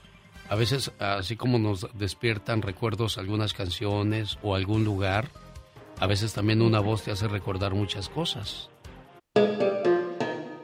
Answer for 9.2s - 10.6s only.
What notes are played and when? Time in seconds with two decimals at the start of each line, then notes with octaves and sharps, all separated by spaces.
9.36 G#3
9.60 G3
9.85 F3
10.20 D#3